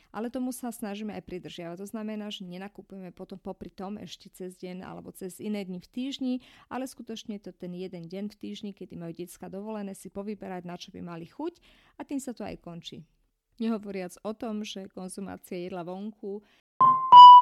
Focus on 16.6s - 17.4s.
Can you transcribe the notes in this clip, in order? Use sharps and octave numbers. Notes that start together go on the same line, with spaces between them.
C6
B5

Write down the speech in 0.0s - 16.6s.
Ale tomu sa snažíme aj pridržiavať. To znamená, že nenakupujeme potom popri tom ešte cez deň alebo cez iné dni v týždni, ale skutočne to ten jeden deň v týždni, kedy majú detská dovolené, si povyberať na čo by mali chuť a tým sa to aj končí. Nehovoriac o tom, že konzumácia jedla vonku